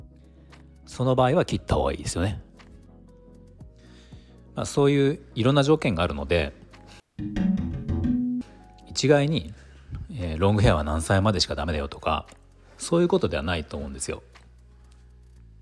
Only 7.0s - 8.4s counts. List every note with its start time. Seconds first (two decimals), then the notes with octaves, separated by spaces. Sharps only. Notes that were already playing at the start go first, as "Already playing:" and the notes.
7.19 G#2
7.36 F#3 G#3
7.57 E2
7.71 D2 C#3
7.88 E2 F4
8.04 C#3 B3